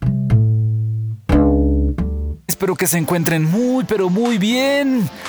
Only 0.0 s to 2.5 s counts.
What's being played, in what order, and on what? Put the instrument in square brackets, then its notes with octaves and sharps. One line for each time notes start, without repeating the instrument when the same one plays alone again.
[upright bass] C3 G3
A2
C#2 D4
D2 G3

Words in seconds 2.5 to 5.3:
Espero que se encuentren muy, pero muy bien.